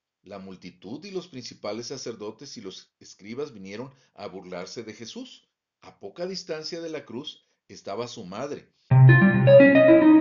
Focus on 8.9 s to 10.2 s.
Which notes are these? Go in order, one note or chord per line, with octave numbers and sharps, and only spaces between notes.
C3
F4
G3
C3
C#5
C#4
D#5
E4
D#4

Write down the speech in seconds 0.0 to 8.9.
La multitud y los principales sacerdotes y los escribas vinieron a burlarse de Jesús. A poca distancia de la cruz estaba su madre